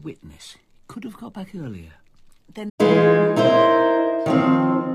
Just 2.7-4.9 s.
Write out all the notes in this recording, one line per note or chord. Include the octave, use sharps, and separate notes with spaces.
E3 G#3 D#4 F4
D#4 E4 A#4 C5
D#3 F3 C4